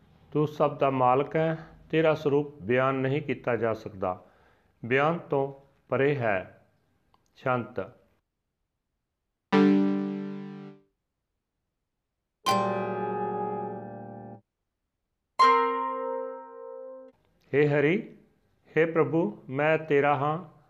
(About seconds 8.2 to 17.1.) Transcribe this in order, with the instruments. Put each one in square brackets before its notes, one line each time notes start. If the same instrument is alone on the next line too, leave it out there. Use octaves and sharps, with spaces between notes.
[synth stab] D3 G3
[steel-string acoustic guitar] D2 A#2 G3 [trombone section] F#3 G#4 [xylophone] G5 C6
[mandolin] C4 A#4 C6